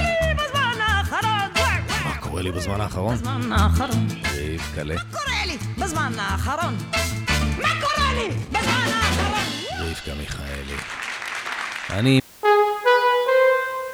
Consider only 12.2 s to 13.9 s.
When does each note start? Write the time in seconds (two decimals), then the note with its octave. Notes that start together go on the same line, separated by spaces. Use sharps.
12.43 G#4
12.86 B4
13.27 C5